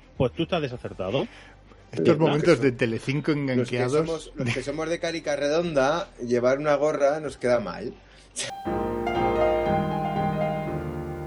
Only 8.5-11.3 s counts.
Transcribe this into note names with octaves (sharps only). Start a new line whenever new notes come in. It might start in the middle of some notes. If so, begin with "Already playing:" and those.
Already playing: G5
A#1 G#2 F3 A#3
F5
A#1 G#2 F3 A#3 G5
D#5
F5
G2 D#3 G#3 G5
G#5
F5
G2 D#3 G#3 G5
D#5
F5
D#2 D3 F3